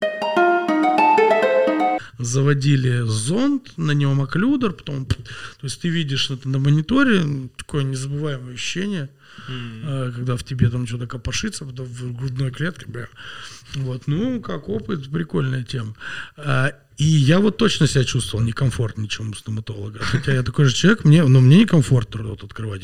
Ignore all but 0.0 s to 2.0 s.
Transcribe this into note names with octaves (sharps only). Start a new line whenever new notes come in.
D#5
A#5
F4
D#4
F#5
A5
A4
E5
C5
D#4
F#5